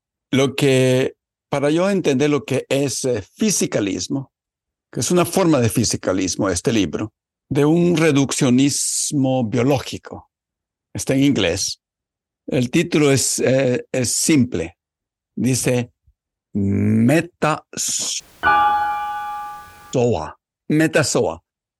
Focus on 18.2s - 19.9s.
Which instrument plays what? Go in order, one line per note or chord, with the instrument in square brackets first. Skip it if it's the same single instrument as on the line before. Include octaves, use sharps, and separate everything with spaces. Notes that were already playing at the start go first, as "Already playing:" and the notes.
[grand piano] G#5 D6 F6 F#6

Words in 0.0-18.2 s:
Lo que para yo entender lo que es eh, fisicalismo, que es una forma de fisicalismo este libro, de un reduccionismo biológico. Está en inglés. El título es, eh, es simple. Dice Metazoa.